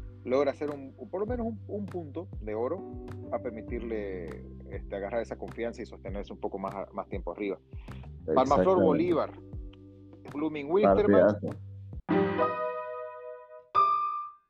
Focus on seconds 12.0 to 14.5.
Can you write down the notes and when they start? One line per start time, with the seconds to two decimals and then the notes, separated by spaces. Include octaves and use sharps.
12.09 F2 G#2 G3
12.38 B4 D#5 D#6
13.75 D6 D#6